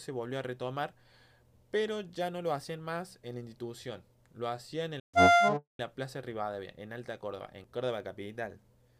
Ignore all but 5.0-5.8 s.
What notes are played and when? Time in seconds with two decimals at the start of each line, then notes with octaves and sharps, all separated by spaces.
5.16 F#2 F5
5.43 D3 G#3